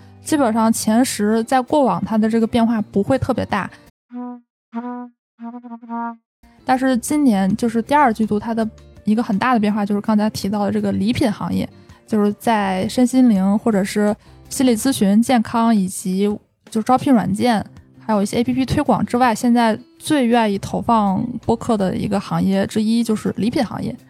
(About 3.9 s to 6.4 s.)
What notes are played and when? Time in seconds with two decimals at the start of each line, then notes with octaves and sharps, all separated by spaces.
4.11 B3
4.73 A#3
4.82 B3
5.39 A#3
5.52 B3
5.63 B3
5.69 A#3
5.81 B3
5.87 A#3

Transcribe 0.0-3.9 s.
基本上前十在过往它的这个变化不会特别大，